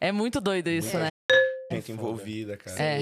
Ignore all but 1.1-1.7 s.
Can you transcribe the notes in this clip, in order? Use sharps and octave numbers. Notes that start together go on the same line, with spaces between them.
C5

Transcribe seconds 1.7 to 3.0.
gente envolvida, cara. Sim, É.